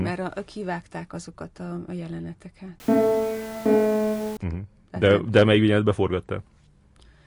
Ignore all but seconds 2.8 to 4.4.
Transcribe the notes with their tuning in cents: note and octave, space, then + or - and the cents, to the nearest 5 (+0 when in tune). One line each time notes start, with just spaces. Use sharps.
A3 +5
A3 -45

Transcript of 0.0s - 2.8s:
mert a, a, kivágták azokat a, a jeleneteket.